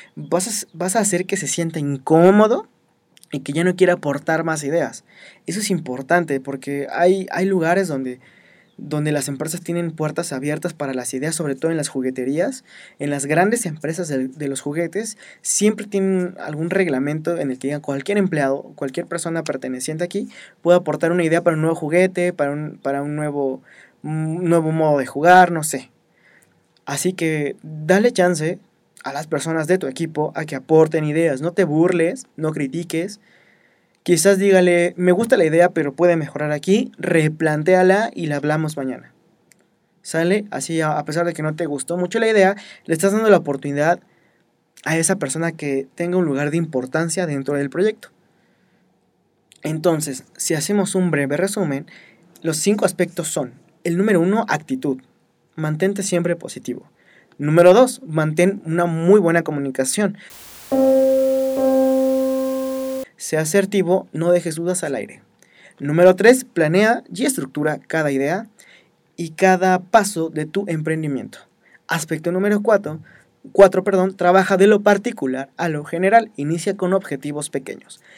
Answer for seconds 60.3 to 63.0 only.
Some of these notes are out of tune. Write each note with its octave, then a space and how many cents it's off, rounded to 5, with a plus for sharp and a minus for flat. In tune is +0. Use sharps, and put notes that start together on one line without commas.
C4 +25
C4 +15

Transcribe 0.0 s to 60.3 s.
vas a, vas a hacer que se sienta incómodo y que ya no quiere aportar más ideas. Eso es importante porque hay, hay lugares donde, donde las empresas tienen puertas abiertas para las ideas, sobre todo en las jugueterías. En las grandes empresas de, los juguetes siempre tienen algún reglamento en el que cualquier empleado, cualquier persona perteneciente aquí puede aportar una idea para un nuevo juguete, para un, para un nuevo, un nuevo modo de jugar, no sé. Así que dale chance a las personas de tu equipo a que aporten ideas. No te burles, no critiques. Quizás dígale, me gusta la idea, pero puede mejorar aquí, replantéala y la hablamos mañana. ¿Sale? Así, a pesar de que no te gustó mucho la idea, le estás dando la oportunidad a esa persona que tenga un lugar de importancia dentro del proyecto. Entonces, si hacemos un breve resumen, los cinco aspectos son, el número uno, actitud. Mantente siempre positivo. Número dos, mantén una muy buena comunicación.